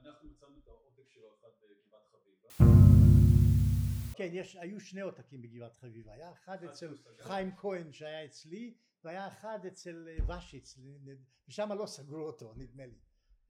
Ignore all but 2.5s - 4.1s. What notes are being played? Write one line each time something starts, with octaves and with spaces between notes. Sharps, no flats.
G1 C2 A#2